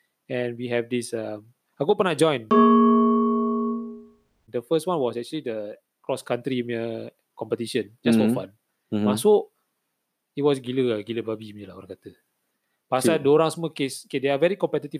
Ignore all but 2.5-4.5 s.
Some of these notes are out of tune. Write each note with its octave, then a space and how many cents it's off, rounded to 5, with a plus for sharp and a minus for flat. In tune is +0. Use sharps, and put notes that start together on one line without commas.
A#3 +0 G#4 +0 C#6 +0